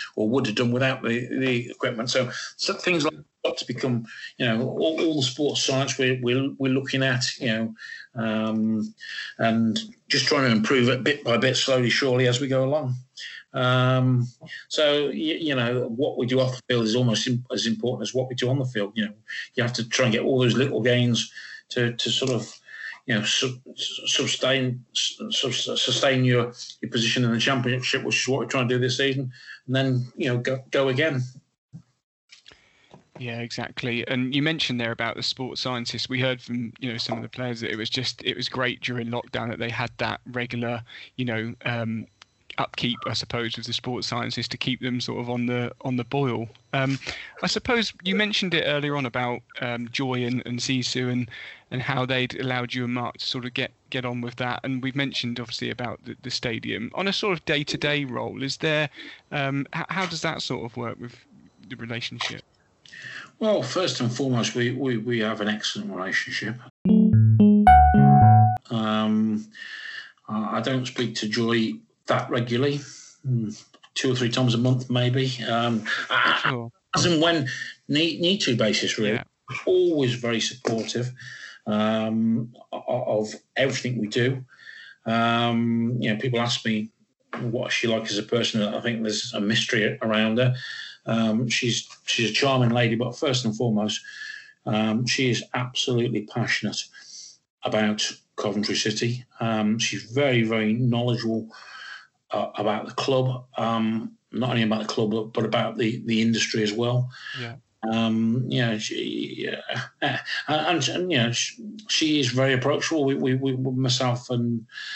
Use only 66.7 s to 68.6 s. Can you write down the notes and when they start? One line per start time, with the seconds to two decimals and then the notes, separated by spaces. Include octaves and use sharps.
66.85 F#3 A3
67.13 A2
67.40 G#3
67.67 D2 F#5
67.94 C#3 G#3
68.22 A2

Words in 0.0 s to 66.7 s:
or would have done without the, the equipment. So, so things like got to become, you know, all, all the sports science we're, we're, we're looking at, you know, um, and just trying to improve it bit by bit, slowly, surely, as we go along. Um, so you, you, know what we do off the field is almost as important as what we do on the field. You know, you have to try and get all those little gains to, to sort of you know sustain sustain your your position in the championship, which is what we're trying to do this season, and then you know go go again. Yeah, exactly. And you mentioned there about the sports scientists. We heard from you know some of the players that it was just it was great during lockdown that they had that regular you know um, upkeep, I suppose, with the sports sciences to keep them sort of on the on the boil. Um, I suppose you mentioned it earlier on about um, Joy and, and Sisu and and how they'd allowed you and Mark to sort of get get on with that. And we've mentioned obviously about the, the stadium on a sort of day to day role. Is there um, how does that sort of work with the relationship? Well, first and foremost, we, we, we have an excellent relationship.